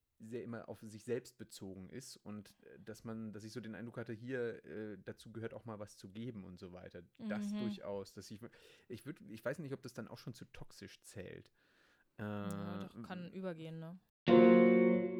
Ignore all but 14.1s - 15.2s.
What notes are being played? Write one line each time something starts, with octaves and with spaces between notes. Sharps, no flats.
F#3 A#3 F4 C5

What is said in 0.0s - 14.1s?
sehr immer auf sich selbst bezogen ist und äh, dass man, dass ich so den Eindruck hatte, hier äh, dazu gehört auch mal was zu geben und so weiter. Das mhm. durchaus. Dass ich, ich würde, ich weiß nicht, ob das dann auch schon zu toxisch zählt. Äh, ja, doch, kann übergehen, ne?